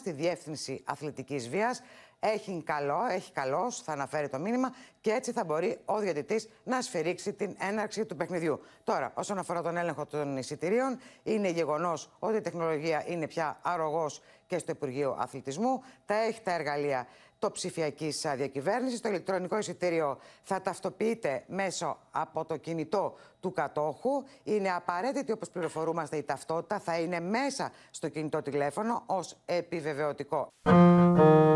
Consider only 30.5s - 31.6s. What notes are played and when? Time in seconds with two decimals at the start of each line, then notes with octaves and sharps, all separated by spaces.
30.66 F3
31.16 D#3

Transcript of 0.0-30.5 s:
στη Διεύθυνση Αθλητικής Βίας έχει καλό, έχει καλός, θα αναφέρει το μήνυμα και έτσι θα μπορεί ο διαιτητής να σφυρίξει την έναρξη του παιχνιδιού. Τώρα, όσον αφορά τον έλεγχο των εισιτηρίων, είναι γεγονός ότι η τεχνολογία είναι πια αρρωγός και στο Υπουργείο Αθλητισμού. Τα έχει τα εργαλεία το ψηφιακής διακυβέρνησης. Το ηλεκτρονικό εισιτήριο θα ταυτοποιείται μέσω από το κινητό του κατόχου. Είναι απαραίτητη, όπως πληροφορούμαστε, η ταυτότητα. Θα είναι μέσα στο κινητό τηλέφωνο ως επιβεβαιωτικό